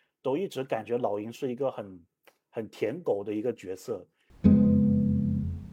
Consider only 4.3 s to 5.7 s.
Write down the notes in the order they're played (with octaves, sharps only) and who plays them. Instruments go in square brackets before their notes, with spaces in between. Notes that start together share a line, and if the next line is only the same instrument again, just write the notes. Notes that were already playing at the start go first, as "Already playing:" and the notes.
[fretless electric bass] F#1 F2 G#3 B3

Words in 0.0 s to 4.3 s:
都一直感觉老鹰是一个很很舔狗的一个角色，